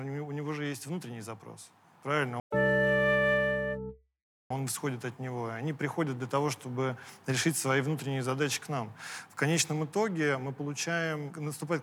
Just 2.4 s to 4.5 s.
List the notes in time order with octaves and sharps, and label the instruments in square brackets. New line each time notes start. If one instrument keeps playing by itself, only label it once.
[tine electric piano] C2 A4 [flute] D5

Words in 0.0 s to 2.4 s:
него, у него же есть внутренний запрос. Правильно,